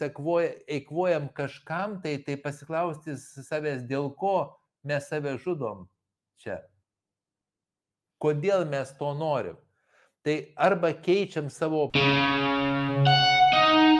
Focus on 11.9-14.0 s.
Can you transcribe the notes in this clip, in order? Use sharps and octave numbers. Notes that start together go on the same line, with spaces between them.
C#3
F#5
D#4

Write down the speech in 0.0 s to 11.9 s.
eikvojam kažkam, tai, tai pasiklausti savęs, dėl ko mes save žudom čia. Kodėl mes to norim? Tai arba keičiam savo